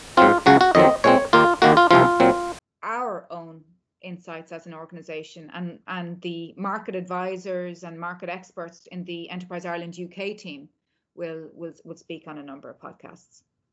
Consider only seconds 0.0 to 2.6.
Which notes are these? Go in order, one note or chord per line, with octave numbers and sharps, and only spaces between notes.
G#2 F#3 C4 F4
C#2 C#3 F#3 F#4
F#4
F2 D#3 F#3 C4 D#5
A#2 G#3 C4 C#5
D#2 D#3 A#3 F4
D#2 D#3 A#3 F#4
F4
C2 C3 F3 F4
A#2 F#3 C4